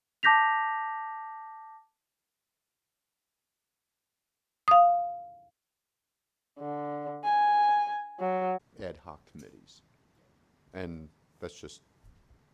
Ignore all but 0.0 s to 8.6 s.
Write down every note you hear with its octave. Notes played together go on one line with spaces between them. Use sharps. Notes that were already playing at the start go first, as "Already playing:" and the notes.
A5 D6 G6 A#6 B6 F7
F5 D#6
D3
G#5
F#3